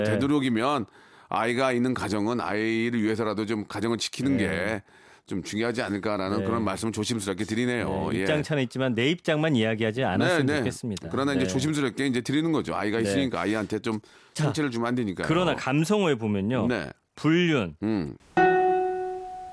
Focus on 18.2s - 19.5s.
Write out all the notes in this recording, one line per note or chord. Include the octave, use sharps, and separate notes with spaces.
F#4